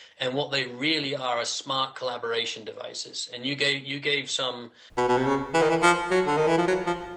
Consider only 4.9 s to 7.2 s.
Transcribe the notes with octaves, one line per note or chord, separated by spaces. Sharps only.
B2
B2
C3
C#3
E3
D#3
E3
F3
F#3
D3
D#3
E3
F3
F#3
F3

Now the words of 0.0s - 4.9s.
And what they really are are smart collaboration devices. And you gave you gave some